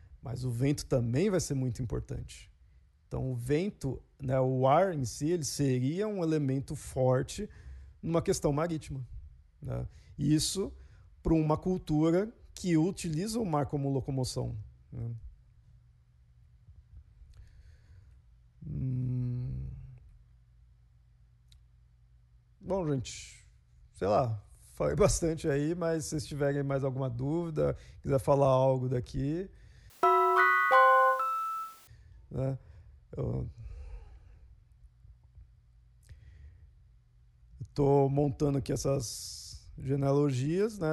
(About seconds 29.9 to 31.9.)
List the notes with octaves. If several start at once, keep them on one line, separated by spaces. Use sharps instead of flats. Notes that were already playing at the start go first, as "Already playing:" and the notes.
F#4 F5 B5 E6
C#6 D#6 F#6 A#6 B6
C5 G5 C6 F#6
E6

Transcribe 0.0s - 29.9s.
mas o vento também vai ser muito importante. Então, o vento, né, o ar em si, ele seria um elemento forte numa questão marítima. Né? Isso para uma cultura que utiliza o mar como locomoção. Né? Hum... Bom, gente, sei lá, falei bastante aí, mas se vocês tiverem mais alguma dúvida, quiser falar algo daqui,